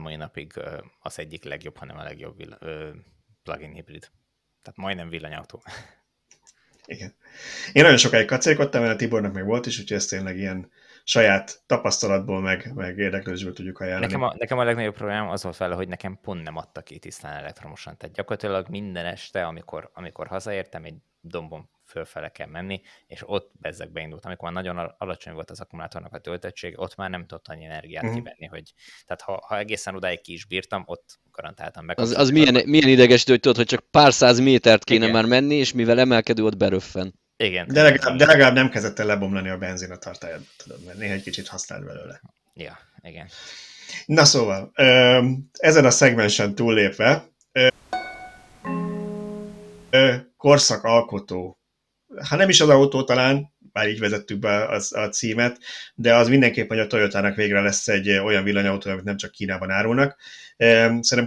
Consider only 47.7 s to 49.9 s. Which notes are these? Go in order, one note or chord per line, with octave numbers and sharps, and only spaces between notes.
F#5
F3 G#3 C4